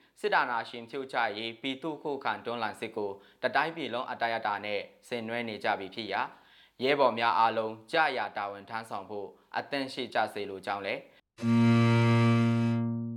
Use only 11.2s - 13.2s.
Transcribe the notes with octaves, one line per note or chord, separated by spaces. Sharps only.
A#2 A#3